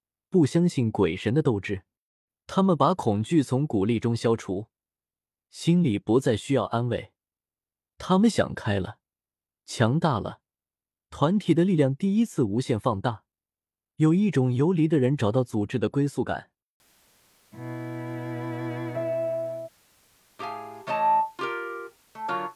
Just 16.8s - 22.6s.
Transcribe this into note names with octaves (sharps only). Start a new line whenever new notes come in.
B2 E4
E5
A2 G4 G#4 F5 G#5
E3 A3 C#5 D#5 A5
F4 G4 A#4
A3
D3 F#3 F4 A#4 C#5